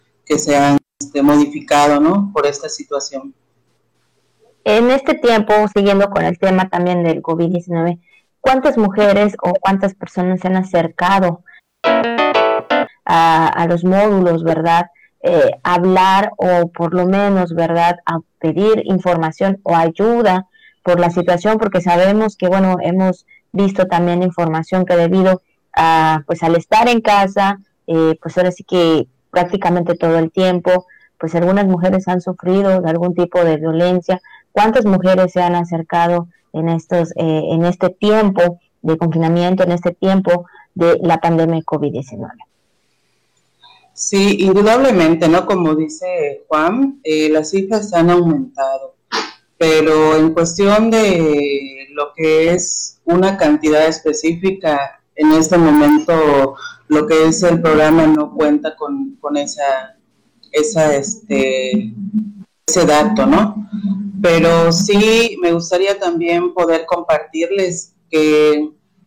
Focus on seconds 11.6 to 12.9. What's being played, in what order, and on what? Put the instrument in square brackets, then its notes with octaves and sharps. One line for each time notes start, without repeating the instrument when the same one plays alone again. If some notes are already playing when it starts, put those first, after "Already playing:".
[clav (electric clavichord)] A#3 C#4 E4 A#4 B4 E5
A#3
D4 F#4 D#5
E4 G4 A4 B4 C#5 E5
B3 C4 D4 E5 F5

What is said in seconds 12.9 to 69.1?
a, los módulos, ¿verdad? Eh, hablar o por lo menos, ¿verdad? A pedir información o ayuda por la situación, porque sabemos que, bueno, hemos visto también información que debido a, pues al estar en casa, eh, pues ahora sí que prácticamente todo el tiempo, pues algunas mujeres han sufrido de algún tipo de violencia. ¿Cuántas mujeres se han acercado en estos, eh, en este tiempo de confinamiento en este tiempo de la pandemia de COVID-19. Sí, indudablemente, ¿no? Como dice Juan, eh, las cifras han aumentado, pero en cuestión de lo que es una cantidad específica, en este momento lo que es el programa no cuenta con, con esa, esa, este, ese dato, ¿no? Pero sí me gustaría también poder compartirles que